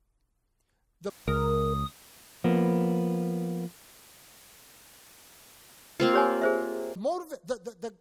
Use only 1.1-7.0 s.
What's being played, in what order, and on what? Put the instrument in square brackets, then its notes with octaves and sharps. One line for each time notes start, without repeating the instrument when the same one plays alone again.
[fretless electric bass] C#2 [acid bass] A#4 [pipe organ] D#6
[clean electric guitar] F3 A#3 B3
[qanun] A#3 C4 F4
[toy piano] G4 C#5 G#5
G#4 C5 E5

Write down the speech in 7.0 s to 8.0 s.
motive, the, the, the,